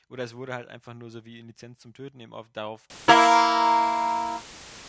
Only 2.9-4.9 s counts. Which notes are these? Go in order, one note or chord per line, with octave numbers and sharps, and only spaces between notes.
A#3 E4